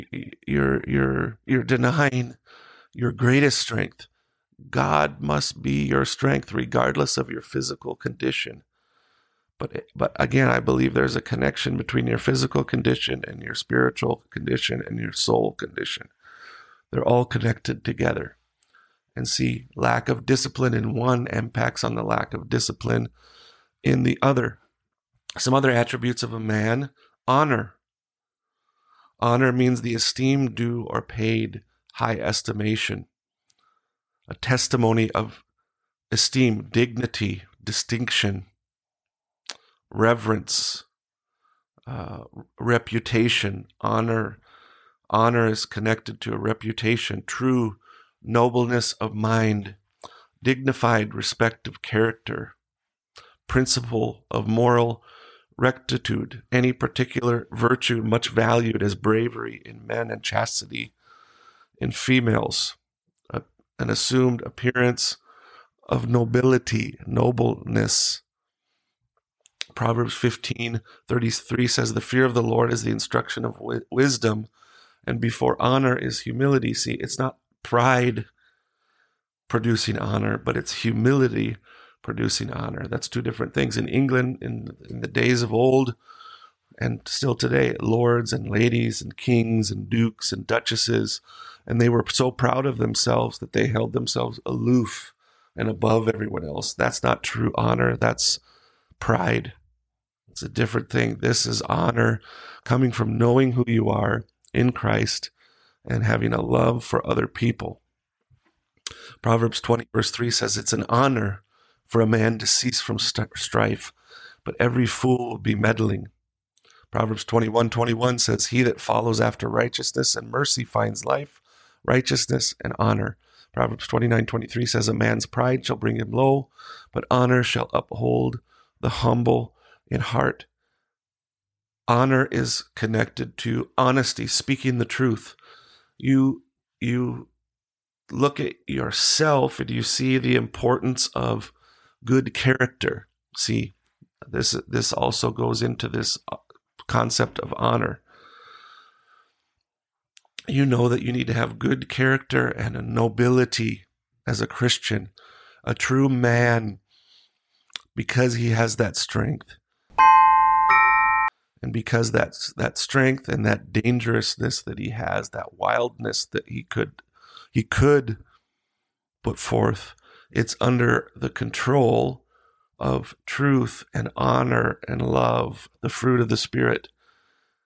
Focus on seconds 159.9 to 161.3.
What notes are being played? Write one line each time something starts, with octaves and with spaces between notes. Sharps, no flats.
A5 C6 G6 A#6 C7
D6 E6 A#6 C#7 D7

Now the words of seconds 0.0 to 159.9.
You're, you're, you're denying your greatest strength. God must be your strength regardless of your physical condition. But, eh, but again, I believe there's a connection between your physical condition and your spiritual condition and your soul condition. They're all connected together. And see, lack of discipline in one impacts on the lack of discipline in the other. Some other attributes of a man honor. Honor means the esteem due or paid high estimation a testimony of esteem, dignity, distinction, reverence, uh, reputation, honor. Honor is connected to a reputation, true nobleness of mind, dignified respect of character, principle of moral rectitude, any particular virtue much valued as bravery in men and chastity in females an assumed appearance of nobility, nobleness. Proverbs 15 33 says, The fear of the Lord is the instruction of wi- wisdom, and before honor is humility. See, it's not pride producing honor, but it's humility producing honor. That's two different things. In England, in, in the days of old, and still today, lords and ladies and kings and dukes and duchesses and they were so proud of themselves that they held themselves aloof and above everyone else. That's not true honor. That's pride. It's a different thing. This is honor coming from knowing who you are in Christ and having a love for other people. Proverbs 20, verse 3 says, It's an honor for a man to cease from strife, but every fool will be meddling. Proverbs 21, 21 says, He that follows after righteousness and mercy finds life, righteousness, and honor. Proverbs 29 23 says, A man's pride shall bring him low, but honor shall uphold the humble in heart. Honor is connected to honesty, speaking the truth. You, you look at yourself and you see the importance of good character. See, this, this also goes into this uh, concept of honor you know that you need to have good character and a nobility as a Christian, a true man, because he has that strength.